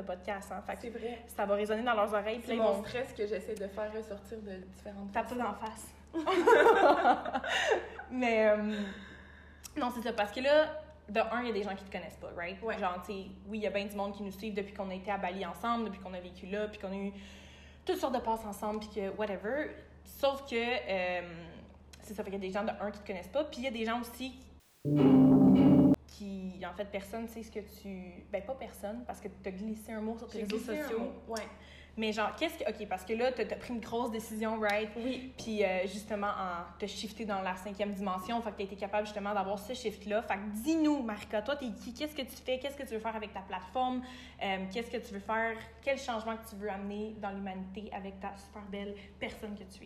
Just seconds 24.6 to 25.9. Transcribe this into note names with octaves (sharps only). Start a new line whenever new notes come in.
D3
G3 C4 G4
D3
G3 C4 G4
F#2
D3 G3 C4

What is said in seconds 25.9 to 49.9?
qui, en fait, personne sait ce que tu. Ben, pas personne, parce que tu as glissé un mot sur tes réseaux sociaux. Ouais. Mais genre, qu'est-ce que. OK, parce que là, tu as, pris une grosse décision, right? Oui. Puis euh, justement, en te shifté dans la cinquième dimension. Fait que tu été capable justement d'avoir ce shift-là. Fait que dis-nous, Marika, toi, t'es qui? Qu'est-ce que tu fais? Qu'est-ce que tu veux faire avec ta plateforme? Euh, qu'est-ce que tu veux faire? Quel changement que tu veux amener dans l'humanité avec ta super belle personne que tu